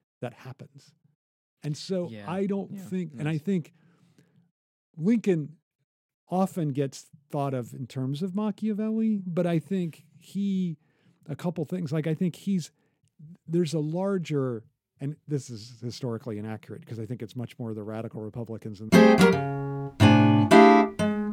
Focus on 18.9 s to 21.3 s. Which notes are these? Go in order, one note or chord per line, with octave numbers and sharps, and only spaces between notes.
G3 A3 C4 G4 G#4 C5
F#3 G3 F#4 A#4
C#3
A2 C3 D4 G#5
A3 D4 E4 G4 G#4 F5
G#3